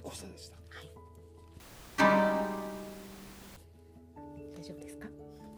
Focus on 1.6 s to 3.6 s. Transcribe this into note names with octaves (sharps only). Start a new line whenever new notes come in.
G3 G#3 D#4 E4 F#4 G4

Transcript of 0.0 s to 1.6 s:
はコスタでした。い。